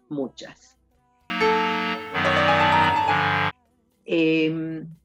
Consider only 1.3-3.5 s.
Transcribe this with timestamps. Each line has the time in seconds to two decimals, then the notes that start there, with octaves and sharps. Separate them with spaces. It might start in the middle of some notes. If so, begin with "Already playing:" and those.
Already playing: F#3 A#3 D#4
1.40 A4
2.12 F#2 D#3 F#3 B3 D#4
2.25 C#5
2.36 D5
2.48 G#5
2.60 A5
2.72 A#5
2.84 A#5
2.96 A5
3.07 G2 D3 F3 G#5